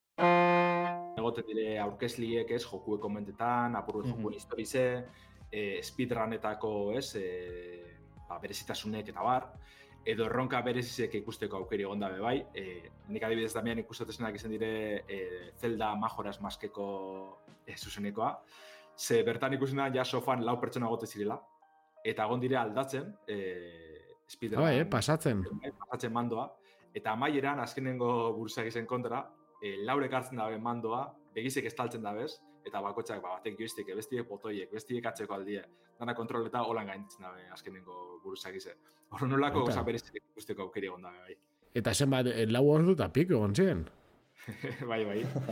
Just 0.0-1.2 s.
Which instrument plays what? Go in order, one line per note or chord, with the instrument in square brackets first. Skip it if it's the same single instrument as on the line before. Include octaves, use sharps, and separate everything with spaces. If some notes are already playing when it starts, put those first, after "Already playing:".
[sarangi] F3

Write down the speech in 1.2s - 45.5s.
egoten dire aurkezliek ez, jokue komentetan, apurru Mhm. jokuen historize, e, speedrunetako ez, e, ba, berezitasunek eta bar, edo erronka berezizek ikusteko aukeri egon dabe bai. E, nik adibidez damian ikustatezenak izan dire e, Zelda Majoras maskeko e, zuzenekoa. Ze bertan ikusina ja sofan lau pertsona gote zirela. Eta egon dire aldatzen, e, speedrun, Bai, eh, pasatzen. Bai, pasatzen mandoa, eta amaieran azkenengo buruzak izen kontra, e, laurek hartzen dabe mandoa, begizek estaltzen dabez, eta bakotxak ba, batek joiztik, bestiek botoiek, bestiek atzeko aldie, dana kontroleta holan gainditzen dabe azkenengo buruzak izen. Horro nolako goza berezik ikusteko aukeri egon dabe, bai. Eta zenbat, eh, lau ordu eta piko egon ziren. bai, bai.